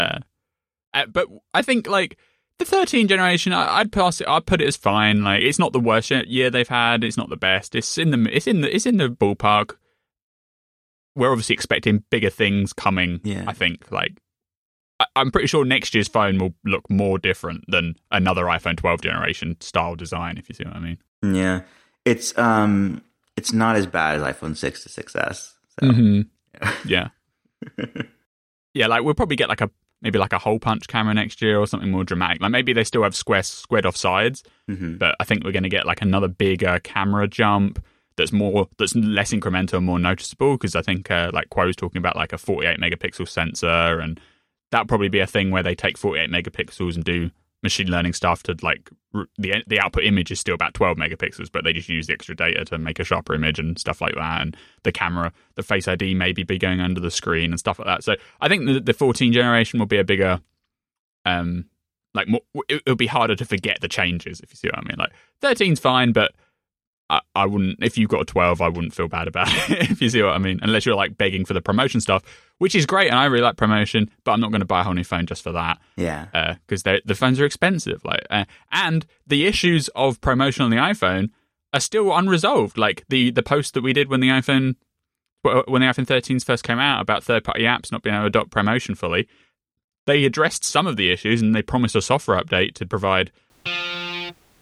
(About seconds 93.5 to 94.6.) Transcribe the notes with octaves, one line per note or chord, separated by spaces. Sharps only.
F3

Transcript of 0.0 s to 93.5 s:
Uh, uh, but I think like the 13 generation, I, would pass it. I'd put it as fine. Like it's not the worst year they've had. It's not the best. It's in the it's in the it's in the ballpark. We're obviously expecting bigger things coming. Yeah. I think like I'm pretty sure next year's phone will look more different than another iPhone 12 generation style design. If you see what I mean. Yeah, it's um it's not as bad as iPhone 6 to 6s. So, mm-hmm. yeah. yeah. yeah, like we'll probably get like a maybe like a hole punch camera next year or something more dramatic. Like maybe they still have square squared off sides, mm-hmm. but I think we're going to get like another bigger camera jump that's more that's less incremental and more noticeable because I think uh, like Kuo's talking about like a 48 megapixel sensor and that'll probably be a thing where they take 48 megapixels and do machine learning stuff to like the the output image is still about 12 megapixels but they just use the extra data to make a sharper image and stuff like that and the camera the face id maybe be going under the screen and stuff like that. So i think the, the 14 generation will be a bigger um like more, it'll be harder to forget the changes if you see what i mean. Like 13's fine but I, I wouldn't if you've got a 12 i wouldn't feel bad about it if you see what i mean unless you're like begging for the promotion stuff which is great and i really like promotion but i'm not going to buy a whole new phone just for that yeah. because uh, the phones are expensive like uh, and the issues of promotion on the iphone are still unresolved like the the post that we did when the iphone when the iphone 13s first came out about third party apps not being able to adopt promotion fully they addressed some of the issues and they promised a software update to provide